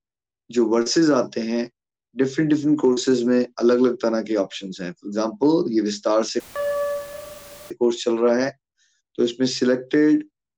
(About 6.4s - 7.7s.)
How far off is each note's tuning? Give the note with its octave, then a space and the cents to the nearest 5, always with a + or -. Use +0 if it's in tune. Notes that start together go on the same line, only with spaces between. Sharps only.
D5 -35
D5 +30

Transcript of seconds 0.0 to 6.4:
जो वर्सेस आते हैं डिफरेंट डिफरेंट कोर्सेज में अलग अलग तरह के ऑप्शन हैं। फॉर एग्ज़ाम्पल ये विस्तार से